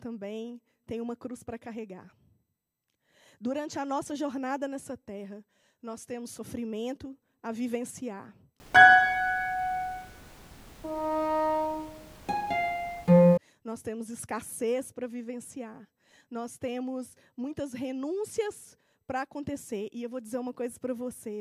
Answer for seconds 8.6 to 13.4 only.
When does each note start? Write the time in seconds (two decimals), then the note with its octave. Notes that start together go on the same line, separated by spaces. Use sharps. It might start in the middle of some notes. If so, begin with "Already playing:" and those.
8.75 F#5 F#6 G#6
10.85 D#4
12.29 G#5
12.50 F5
13.08 F3